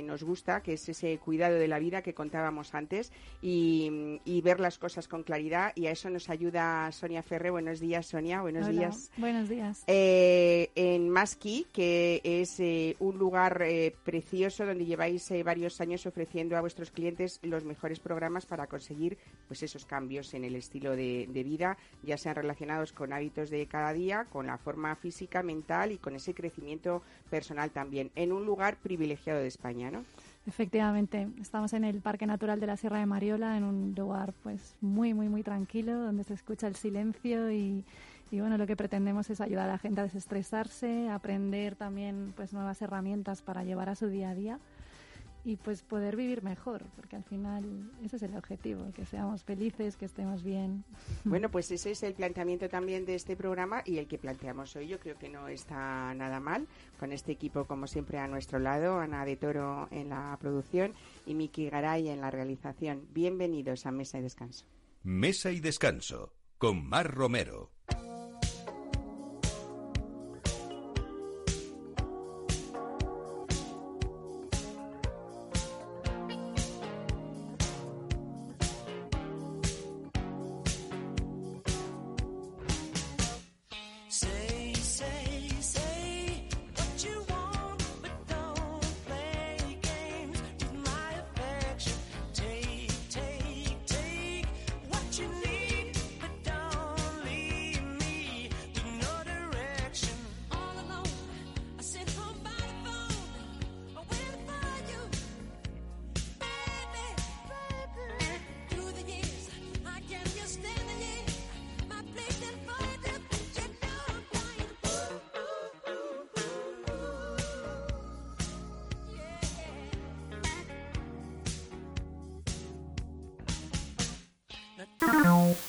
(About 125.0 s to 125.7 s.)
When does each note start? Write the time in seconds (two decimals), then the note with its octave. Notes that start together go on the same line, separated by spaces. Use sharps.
125.02 E4
125.07 A#3
125.13 D#4
125.18 D4
125.24 F3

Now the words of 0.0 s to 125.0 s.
nos gusta, que es ese cuidado de la vida que contábamos antes y, y ver las cosas con claridad y a eso nos ayuda Sonia Ferre. Buenos días, Sonia. Buenos Hola, días. Buenos días. Eh, en Maski, que es eh, un lugar eh, precioso donde lleváis eh, varios años ofreciendo a vuestros clientes los mejores programas para conseguir pues esos cambios en el estilo de, vida, ya sean relacionados con hábitos de cada día, con la forma física, mental y con ese crecimiento personal también, en un lugar privilegiado de España, ¿no? Efectivamente, estamos en el Parque Natural de la Sierra de Mariola, en un lugar pues muy, muy, muy tranquilo, donde se escucha el silencio y, y, bueno, lo que pretendemos es ayudar a la gente a desestresarse, aprender también pues nuevas herramientas para llevar a su día a día y pues poder vivir mejor, porque al final ese es el objetivo, que seamos felices, que estemos bien. Bueno, pues ese es el planteamiento también de este programa y el que planteamos hoy. Yo creo que no está nada mal con este equipo, como siempre, a nuestro lado. Ana de Toro en la producción y Miki Garay en la realización. Bienvenidos a Mesa y Descanso. Mesa y Descanso con Mar Romero. Let